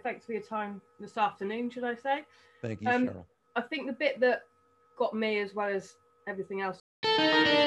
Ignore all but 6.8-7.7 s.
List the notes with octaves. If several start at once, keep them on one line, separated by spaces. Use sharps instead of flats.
A4
D#4
A#4
D4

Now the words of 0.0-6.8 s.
thanks for your time this afternoon, should I say? Thank you, Um, Cheryl. I think the bit that got me, as well as everything else